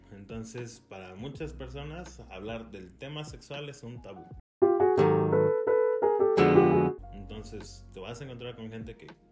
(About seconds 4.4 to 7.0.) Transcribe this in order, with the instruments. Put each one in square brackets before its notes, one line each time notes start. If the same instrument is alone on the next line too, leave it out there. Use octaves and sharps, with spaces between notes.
[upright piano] F4 G4
F#4 G#4
[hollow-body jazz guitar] G#2 D#3 F#3 [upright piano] G4 A4
[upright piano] A4 B4
A4 B4
G#4 A#4
G4 A4
[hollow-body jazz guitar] F2 D3 F3 G#3 B3 [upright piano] F#4 G#4
[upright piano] F4 G4
F#4 G#4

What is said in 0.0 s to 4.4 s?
Entonces, para muchas personas, hablar del tema sexual es un tabú.